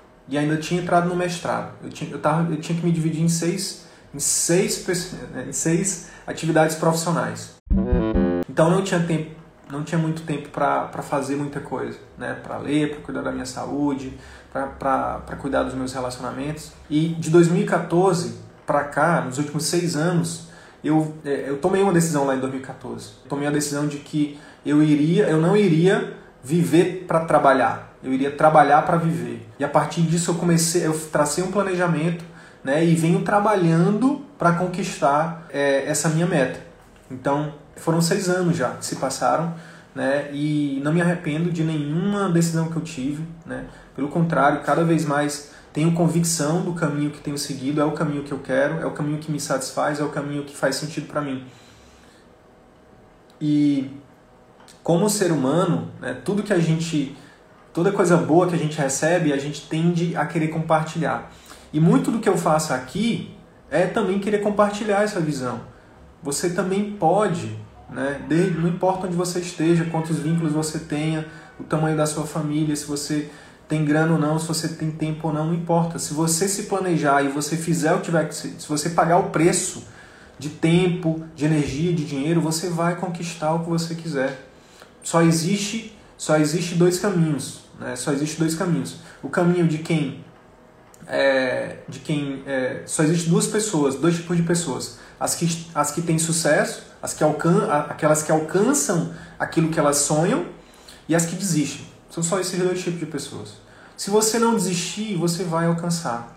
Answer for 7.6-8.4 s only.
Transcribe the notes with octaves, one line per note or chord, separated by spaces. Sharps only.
G3
A2
B2
F3
A2
F2 G3